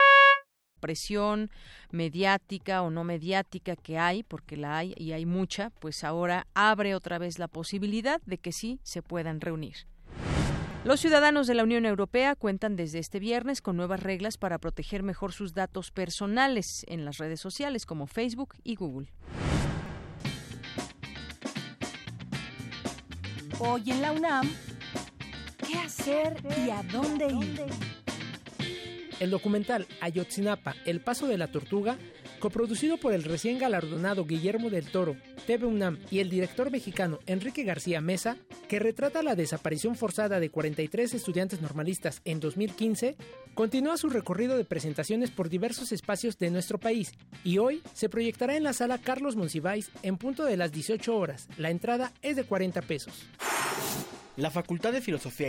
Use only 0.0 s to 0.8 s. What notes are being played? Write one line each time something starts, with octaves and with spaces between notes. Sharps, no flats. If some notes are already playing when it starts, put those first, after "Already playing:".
Already playing: C#5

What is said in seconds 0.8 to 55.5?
presión mediática o no mediática que hay, porque la hay y hay mucha, pues ahora abre otra vez la posibilidad de que sí se puedan reunir. Los ciudadanos de la Unión Europea cuentan desde este viernes con nuevas reglas para proteger mejor sus datos personales en las redes sociales como Facebook y Google. Hoy en la UNAM, ¿qué hacer y a dónde ir? El documental Ayotzinapa, El Paso de la Tortuga, coproducido por el recién galardonado Guillermo del Toro, TV UNAM y el director mexicano Enrique García Mesa, que retrata la desaparición forzada de 43 estudiantes normalistas en 2015, continúa su recorrido de presentaciones por diversos espacios de nuestro país y hoy se proyectará en la sala Carlos Monsiváis en punto de las 18 horas. La entrada es de 40 pesos. La Facultad de Filosofía